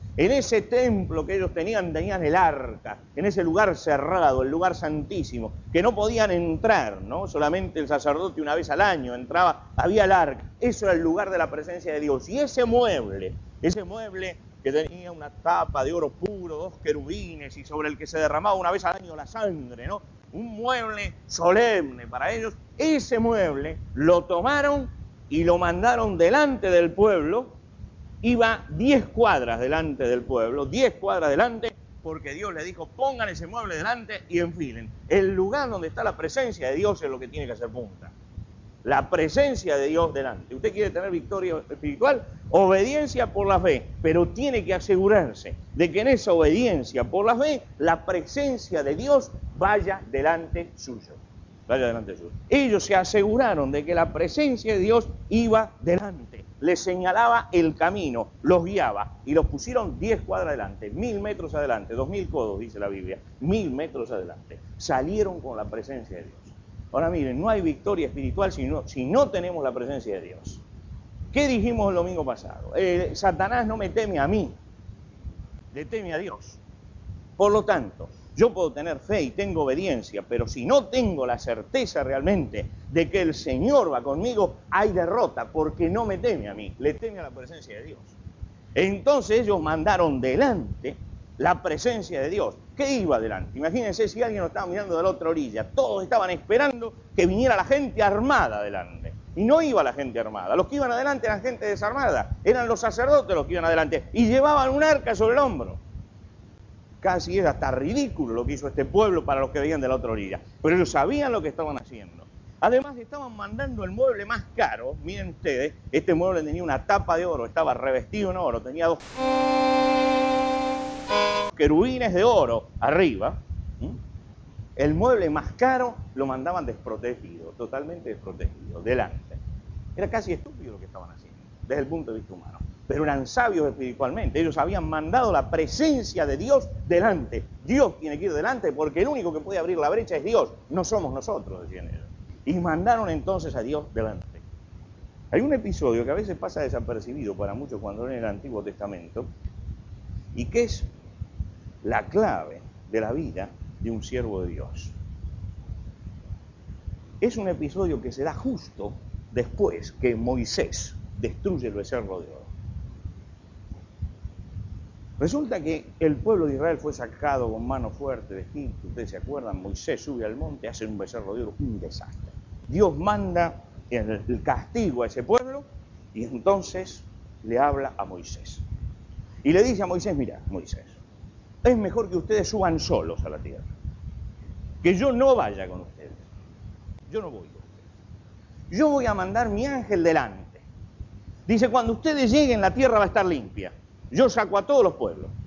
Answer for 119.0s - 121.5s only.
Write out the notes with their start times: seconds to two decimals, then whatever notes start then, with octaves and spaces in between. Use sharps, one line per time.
119.16 C4 D4
121.08 G#3 B4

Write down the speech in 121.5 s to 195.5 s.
querubines de oro arriba el mueble más caro lo mandaban desprotegido, totalmente desprotegido, delante. Era casi estúpido lo que estaban haciendo, desde el punto de vista humano. pero eran sabios espiritualmente. Ellos habían mandado la presencia de Dios delante. Dios tiene que ir delante porque el único que puede abrir la brecha es Dios, no somos nosotros, decían ellos. Y mandaron entonces a Dios delante. Hay un episodio que a veces pasa desapercibido para muchos cuando leen el Antiguo Testamento y que es la clave de la vida de un siervo de Dios. Es un episodio que se da justo después que Moisés destruye el becerro de oro. Resulta que el pueblo de Israel fue sacado con mano fuerte de Egipto, ustedes se acuerdan, Moisés sube al monte, hace un becerro de oro, un desastre. Dios manda el castigo a ese pueblo y entonces le habla a Moisés. Y le dice a Moisés, mira, Moisés, es mejor que ustedes suban solos a la tierra, que yo no vaya con ustedes. Yo no voy con ustedes. Yo voy a mandar mi ángel delante. Dice, cuando ustedes lleguen la tierra va a estar limpia. Yo saco a todos los pueblos.